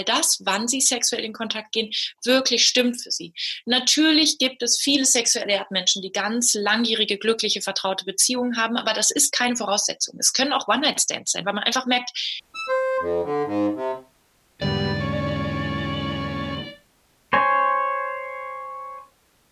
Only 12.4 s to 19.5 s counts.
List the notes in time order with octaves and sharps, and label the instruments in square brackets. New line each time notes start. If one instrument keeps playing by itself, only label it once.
[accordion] E6
C5
F2
D3
G#2
C3
[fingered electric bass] E2 G#2 D3 [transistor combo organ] B2 G3 [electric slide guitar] D5
[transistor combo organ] C#4 C#5
[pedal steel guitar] C5 C#5 G#5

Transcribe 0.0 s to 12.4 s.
das, wann sie sexuell in Kontakt gehen, wirklich stimmt für sie. Natürlich gibt es viele sexuelle Erdmenschen, die ganz langjährige, glückliche, vertraute Beziehungen haben, aber das ist keine Voraussetzung. Es können auch One-Night-Stands sein, weil man einfach merkt,